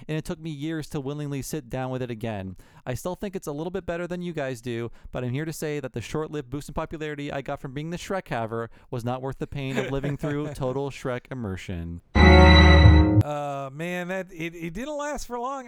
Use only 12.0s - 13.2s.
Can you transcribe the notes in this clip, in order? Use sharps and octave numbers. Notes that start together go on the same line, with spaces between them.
D#2 G#2 F3 F#3 B6
G#2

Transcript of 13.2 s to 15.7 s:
Uh man, that it, it didn't last for long.